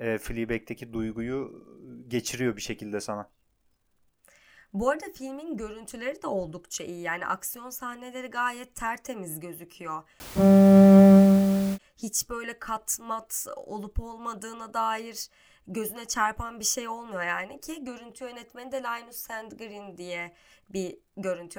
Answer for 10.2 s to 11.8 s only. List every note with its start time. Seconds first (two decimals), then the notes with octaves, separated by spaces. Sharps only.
10.37 G3